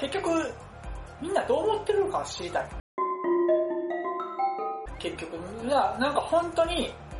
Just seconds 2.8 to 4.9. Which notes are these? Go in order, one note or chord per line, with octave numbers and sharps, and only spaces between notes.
F#4
F4
D#5
E4
F5
F#4
E6
G5
A4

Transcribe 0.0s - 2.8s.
結局、みんなどう思ってるのか知りたい。